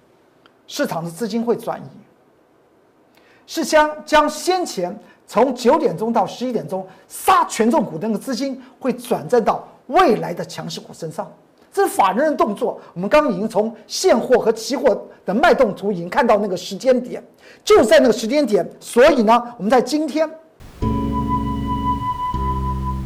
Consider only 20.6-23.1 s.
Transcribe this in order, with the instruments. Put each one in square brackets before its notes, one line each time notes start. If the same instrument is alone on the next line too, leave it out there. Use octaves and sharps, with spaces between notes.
[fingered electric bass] C2 A2 C#3 [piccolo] B5
[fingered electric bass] C2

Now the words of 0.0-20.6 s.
市场的资金会转移，是将将先前从九点钟到十一点钟杀权重股的那个资金会转战到未来的强势股身上，这是法人的动作。我们刚刚已经从现货和期货的脉动图已经看到那个时间点，就在那个时间点。所以呢，我们在今天